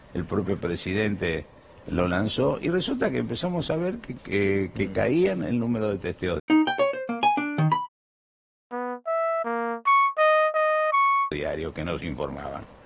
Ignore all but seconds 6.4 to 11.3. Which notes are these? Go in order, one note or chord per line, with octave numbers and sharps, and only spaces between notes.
D#4
G5
C#5
C5
A#3
G#5
D4
D#3
B5
B3
E5
A#3
C#6
D#5
D#5
C#6